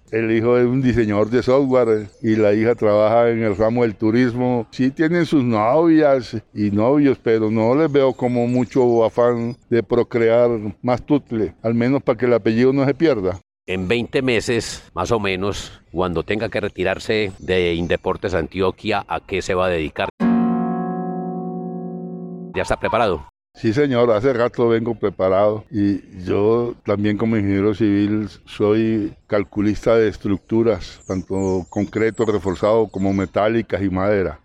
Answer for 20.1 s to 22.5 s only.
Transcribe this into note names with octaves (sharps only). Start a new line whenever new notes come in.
F3 F#3 A#3 C4 C#4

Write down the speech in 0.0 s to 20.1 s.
El hijo es un diseñador de software y la hija trabaja en el ramo del turismo. Sí tienen sus novias y novios, pero no les veo como mucho afán de procrear más tutle, al menos para que el apellido no se pierda en 20 meses, más o menos, cuando tenga que retirarse de Indeportes Antioquia, ¿a qué se va a dedicar?